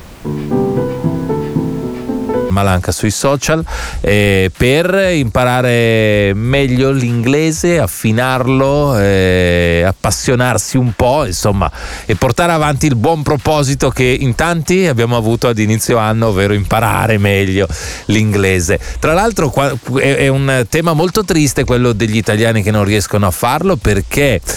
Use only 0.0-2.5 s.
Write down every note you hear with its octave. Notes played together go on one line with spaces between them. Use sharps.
D2
C3 G3 B3 G4
C2 B4
C3 E3
D2 A4
C3 E3 A3
B2
A3 C4
A4
B2 B4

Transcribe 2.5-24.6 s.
Malanca sui social eh, per imparare meglio l'inglese, affinarlo, eh, appassionarsi un po', insomma, e portare avanti il buon proposito che in tanti abbiamo avuto ad inizio anno, ovvero imparare meglio l'inglese. Tra l'altro è un tema molto triste quello degli italiani che non riescono a farlo perché